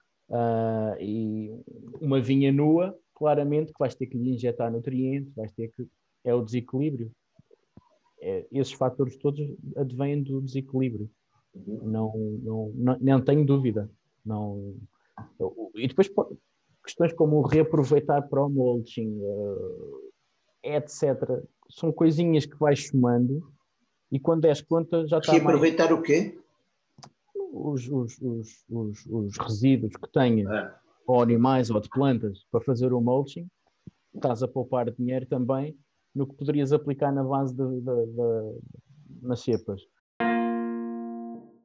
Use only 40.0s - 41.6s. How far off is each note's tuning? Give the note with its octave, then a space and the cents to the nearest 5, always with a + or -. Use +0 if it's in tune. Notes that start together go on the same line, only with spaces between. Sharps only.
A#3 +0 F4 +0